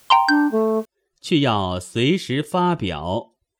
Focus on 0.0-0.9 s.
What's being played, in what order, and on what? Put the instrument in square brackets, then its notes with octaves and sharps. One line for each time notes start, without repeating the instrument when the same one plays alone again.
[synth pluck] G5 A#5 C6
[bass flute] D4 [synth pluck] G6
[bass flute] A3